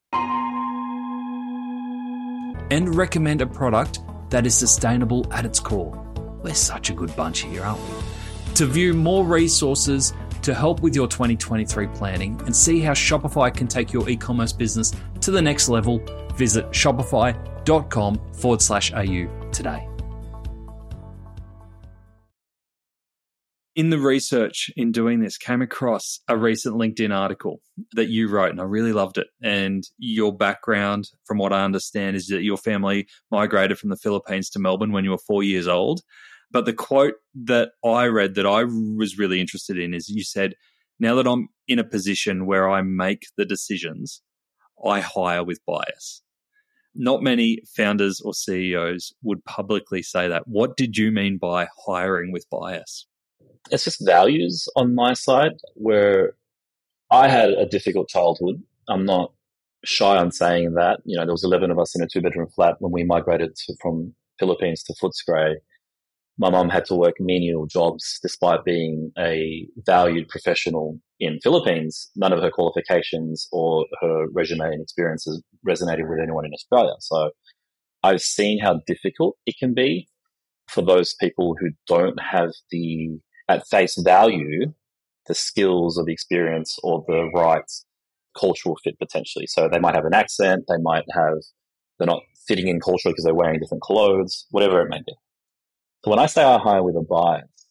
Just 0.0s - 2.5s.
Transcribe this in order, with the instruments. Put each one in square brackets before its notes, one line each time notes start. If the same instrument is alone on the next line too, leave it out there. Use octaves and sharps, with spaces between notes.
[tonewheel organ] B3 G#5 [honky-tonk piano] A#5 C6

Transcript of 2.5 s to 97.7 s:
and recommend a product that is sustainable at its core. We're such a good bunch here, aren't we? To view more resources to help with your 2023 planning and see how Shopify can take your e commerce business to the next level, visit shopify.com forward slash AU today. In the research in doing this, came across a recent LinkedIn article that you wrote, and I really loved it. And your background, from what I understand, is that your family migrated from the Philippines to Melbourne when you were four years old. But the quote that I read that I was really interested in is you said, now that I'm in a position where I make the decisions, I hire with bias. Not many founders or CEOs would publicly say that. What did you mean by hiring with bias? It's just values on my side where I had a difficult childhood. I'm not shy on saying that. You know, there was 11 of us in a two bedroom flat when we migrated to, from Philippines to Footscray my mum had to work menial jobs despite being a valued professional in Philippines. None of her qualifications or her resume and experiences resonated with anyone in Australia. So I've seen how difficult it can be for those people who don't have the, at face value, the skills or the experience or the right cultural fit potentially. So they might have an accent, they might have, they're not fitting in culturally because they're wearing different clothes, whatever it may be. So when I say I hire with a bias,